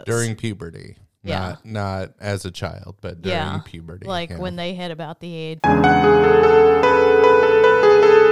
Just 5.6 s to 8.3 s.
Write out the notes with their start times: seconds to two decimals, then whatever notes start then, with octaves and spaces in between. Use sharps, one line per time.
5.64 E2 C#3 G#3 D4 G#5
5.84 F#5
6.04 G#4
6.24 A4
6.43 A4
6.83 B4
7.24 B4
7.43 A4
7.64 B4
7.83 G#4
8.03 A4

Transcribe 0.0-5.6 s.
during puberty. Yeah. Not not as a child, but during puberty. Like yeah. when they hit about the age